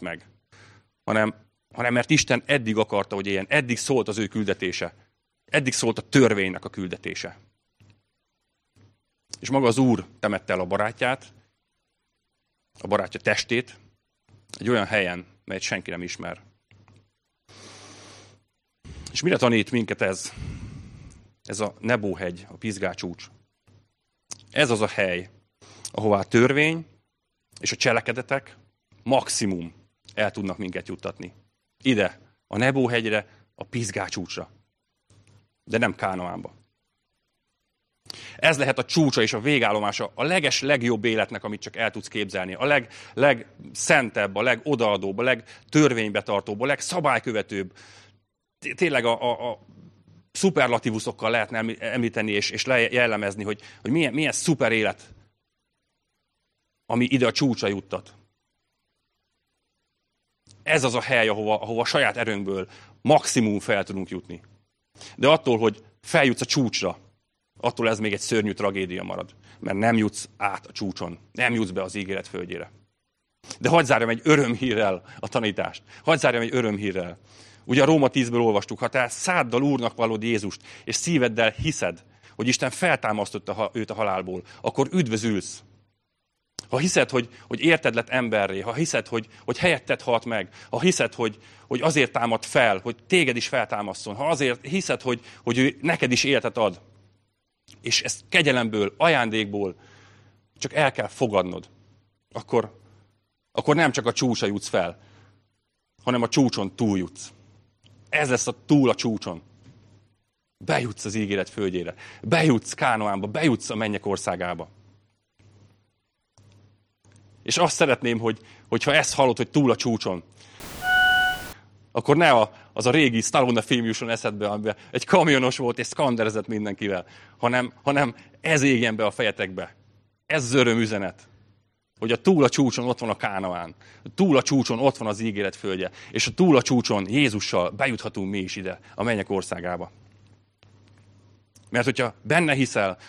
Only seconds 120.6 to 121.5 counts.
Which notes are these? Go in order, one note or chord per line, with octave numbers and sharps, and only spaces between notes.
F#5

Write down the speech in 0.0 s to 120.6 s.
meg, hanem, hanem mert Isten eddig akarta, hogy éljen, eddig szólt az ő küldetése, eddig szólt a törvénynek a küldetése. És maga az Úr temette el a barátját, a barátja testét, egy olyan helyen, melyet senki nem ismer. És mire tanít minket ez? Ez a Nebóhegy, a Pizgácsúcs. Ez az a hely, ahová a törvény és a cselekedetek maximum el tudnak minket juttatni. Ide, a Nebóhegyre, a Pizgácsúcsra. De nem Kánaánba. Ez lehet a csúcsa és a végállomása a leges, legjobb életnek, amit csak el tudsz képzelni. A leg, legszentebb, a legodaadóbb, a legtörvénybetartóbb, a legszabálykövetőbb. Tényleg a, a, a szuperlatívuszokkal lehetne említeni és, és jellemezni, hogy, hogy milyen, milyen szuper élet, ami ide a csúcsa juttat. Ez az a hely, ahova, ahova a saját erőnkből maximum fel tudunk jutni. De attól, hogy feljutsz a csúcsra, attól ez még egy szörnyű tragédia marad. Mert nem jutsz át a csúcson, nem jutsz be az ígéret földjére. De hagyd zárjam egy örömhírrel a tanítást. Hagyd zárjam egy örömhírrel. Ugye a Róma 10-ből olvastuk, ha te száddal Úrnak valód Jézust, és szíveddel hiszed, hogy Isten feltámasztotta őt a halálból, akkor üdvözülsz. Ha hiszed, hogy, hogy érted lett emberré, ha hiszed, hogy, hogy helyetted halt meg, ha hiszed, hogy, hogy azért támad fel, hogy téged is feltámaszson, ha azért hiszed, hogy, hogy ő neked is életet ad, és ezt kegyelemből, ajándékból csak el kell fogadnod, akkor, akkor nem csak a csúcsa jutsz fel, hanem a csúcson túljutsz. Ez lesz a túl a csúcson. Bejutsz az ígéret földjére. Bejutsz Kánoánba, bejutsz a mennyek országába. És azt szeretném, hogy, hogyha ezt hallod, hogy túl a csúcson,